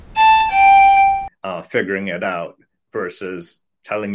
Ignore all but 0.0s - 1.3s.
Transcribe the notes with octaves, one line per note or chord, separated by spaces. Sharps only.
A5
G5